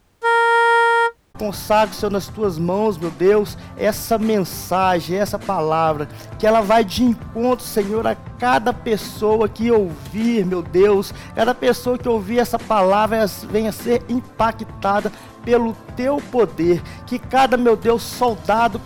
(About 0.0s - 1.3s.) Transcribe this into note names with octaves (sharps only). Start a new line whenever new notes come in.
A#4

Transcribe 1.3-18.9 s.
consagro, Senhor, nas tuas mãos, meu Deus, essa mensagem, essa palavra, que ela vai de encontro, Senhor, a cada pessoa que ouvir, meu Deus, cada pessoa que ouvir essa palavra venha ser impactada pelo teu poder, que cada, meu Deus, soldado,